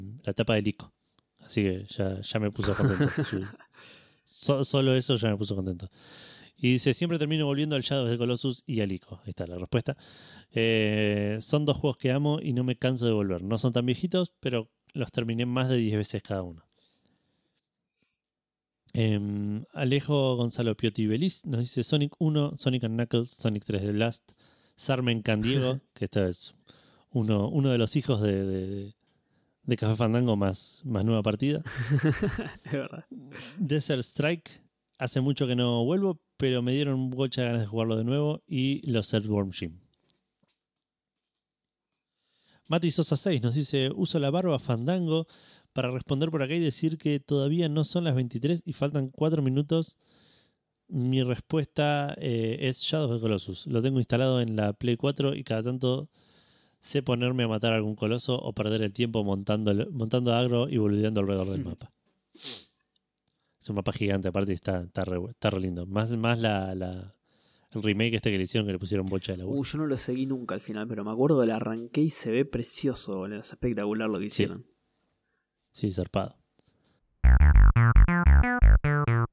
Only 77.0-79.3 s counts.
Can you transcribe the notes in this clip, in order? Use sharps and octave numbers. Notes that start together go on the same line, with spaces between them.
B1
D2
G1
A#2
G1
F3
C#2
B3
G#1
D3
A#2